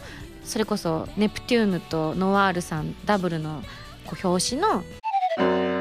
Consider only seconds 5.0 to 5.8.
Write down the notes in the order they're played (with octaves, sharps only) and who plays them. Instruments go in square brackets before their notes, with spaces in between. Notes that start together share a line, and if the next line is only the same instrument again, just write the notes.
[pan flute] A5
G5
F#5
E5
[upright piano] F#2 F#3 C4 F#4 [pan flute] D5